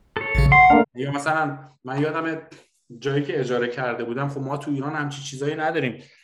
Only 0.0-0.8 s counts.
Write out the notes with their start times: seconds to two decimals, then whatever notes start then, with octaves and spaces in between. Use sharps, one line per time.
0.17 A4 C#5
0.35 A1 C#3
0.52 F#5 C6
0.70 A3 A#3 D4 F5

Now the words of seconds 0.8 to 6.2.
یا مثلا من یادم جایی که اجاره کرده بودم خب ما تو ایران همچی چیزایی نداریم.